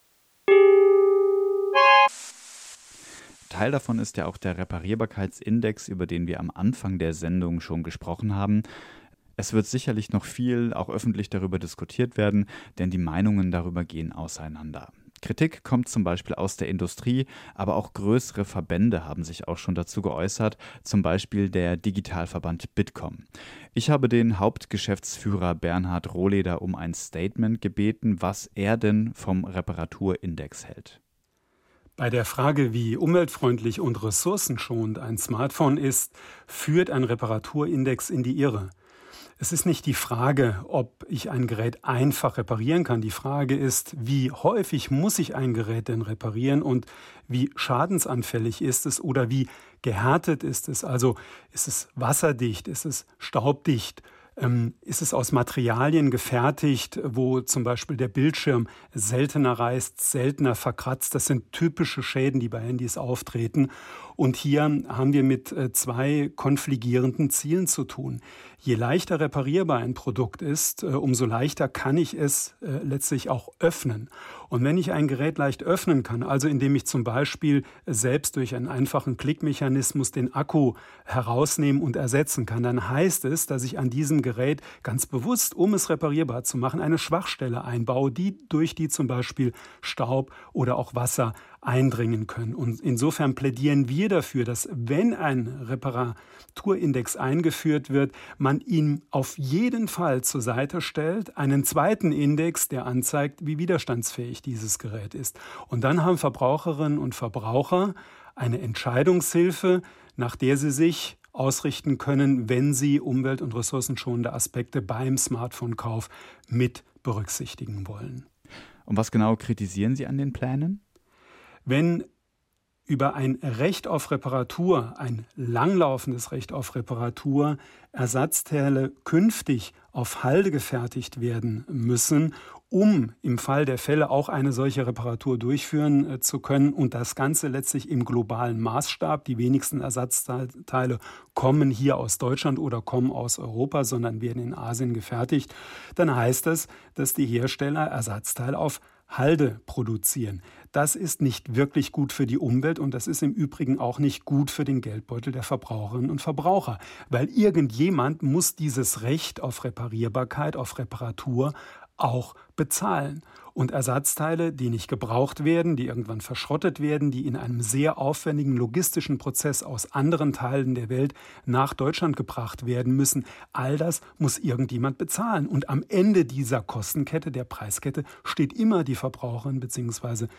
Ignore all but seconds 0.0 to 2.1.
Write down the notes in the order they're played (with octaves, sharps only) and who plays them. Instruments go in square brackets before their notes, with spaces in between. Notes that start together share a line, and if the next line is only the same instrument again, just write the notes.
[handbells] G4 G#4
[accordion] C#5 G#5 C6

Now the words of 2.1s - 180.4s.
Teil davon ist ja auch der Reparierbarkeitsindex, über den wir am Anfang der Sendung schon gesprochen haben. Es wird sicherlich noch viel auch öffentlich darüber diskutiert werden, denn die Meinungen darüber gehen auseinander. Kritik kommt zum Beispiel aus der Industrie, aber auch größere Verbände haben sich auch schon dazu geäußert, zum Beispiel der Digitalverband Bitkom. Ich habe den Hauptgeschäftsführer Bernhard Rohleder um ein Statement gebeten, was er denn vom Reparaturindex hält. Bei der Frage, wie umweltfreundlich und ressourcenschonend ein Smartphone ist, führt ein Reparaturindex in die Irre. Es ist nicht die Frage, ob ich ein Gerät einfach reparieren kann. Die Frage ist, wie häufig muss ich ein Gerät denn reparieren und wie schadensanfällig ist es oder wie gehärtet ist es? Also ist es wasserdicht, ist es staubdicht ist es aus Materialien gefertigt, wo zum Beispiel der Bildschirm seltener reißt, seltener verkratzt. Das sind typische Schäden, die bei Handys auftreten. Und hier haben wir mit äh, zwei konfligierenden Zielen zu tun. Je leichter reparierbar ein Produkt ist, äh, umso leichter kann ich es äh, letztlich auch öffnen. Und wenn ich ein Gerät leicht öffnen kann, also indem ich zum Beispiel selbst durch einen einfachen Klickmechanismus den Akku herausnehmen und ersetzen kann, dann heißt es, dass ich an diesem Gerät ganz bewusst, um es reparierbar zu machen, eine Schwachstelle einbaue, die durch die zum Beispiel Staub oder auch Wasser eindringen können. Und insofern plädieren wir dafür, dass wenn ein Reparaturindex eingeführt wird, man ihn auf jeden Fall zur Seite stellt, einen zweiten Index, der anzeigt, wie widerstandsfähig dieses Gerät ist. Und dann haben Verbraucherinnen und Verbraucher eine Entscheidungshilfe, nach der sie sich ausrichten können, wenn sie umwelt- und ressourcenschonende Aspekte beim Smartphone-Kauf mit berücksichtigen wollen. Und was genau kritisieren Sie an den Plänen? Wenn über ein Recht auf Reparatur, ein langlaufendes Recht auf Reparatur, Ersatzteile künftig auf Halde gefertigt werden müssen, um im Fall der Fälle auch eine solche Reparatur durchführen äh, zu können und das Ganze letztlich im globalen Maßstab. Die wenigsten Ersatzteile kommen hier aus Deutschland oder kommen aus Europa, sondern werden in Asien gefertigt. Dann heißt das, dass die Hersteller Ersatzteile auf Halde produzieren. Das ist nicht wirklich gut für die Umwelt und das ist im Übrigen auch nicht gut für den Geldbeutel der Verbraucherinnen und Verbraucher, weil irgendjemand muss dieses Recht auf Reparierbarkeit, auf Reparatur auch bezahlen. Und Ersatzteile, die nicht gebraucht werden, die irgendwann verschrottet werden, die in einem sehr aufwendigen logistischen Prozess aus anderen Teilen der Welt nach Deutschland gebracht werden müssen, all das muss irgendjemand bezahlen. Und am Ende dieser Kostenkette, der Preiskette, steht immer die Verbraucherin bzw.